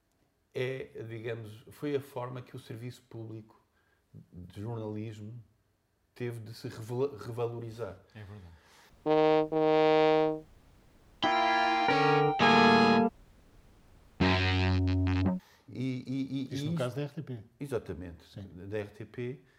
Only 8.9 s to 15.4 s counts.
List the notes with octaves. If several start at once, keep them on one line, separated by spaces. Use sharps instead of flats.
D#3
D#3
A#3 E4 F4 G5
D3 C#4 A#4
D2 A2 G3 A#3 G#4 A4 G#5
F#2